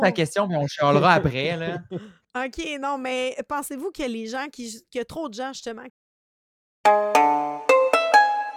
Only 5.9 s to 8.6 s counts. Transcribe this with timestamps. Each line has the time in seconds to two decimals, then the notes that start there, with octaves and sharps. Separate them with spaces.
6.85 G#3
7.15 D3
7.69 C5
7.93 E5
8.14 G#5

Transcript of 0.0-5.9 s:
ta question, puis on chialera après. Là. OK, non, mais pensez-vous que les gens qui qu'il y a trop de gens justement